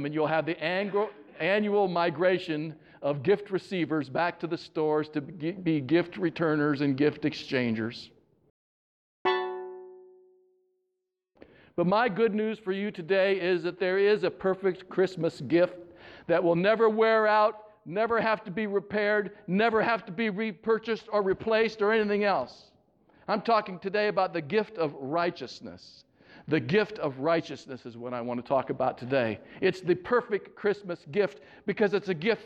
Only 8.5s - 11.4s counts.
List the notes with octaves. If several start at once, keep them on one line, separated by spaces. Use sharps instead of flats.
F#4 A5 B5 C#6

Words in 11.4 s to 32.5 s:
But my good news for you today is that there is a perfect Christmas gift that will never wear out, never have to be repaired, never have to be repurchased or replaced or anything else. I'm talking today about the gift of righteousness. The gift of righteousness is what I want to talk about today. It's the perfect Christmas gift because it's a gift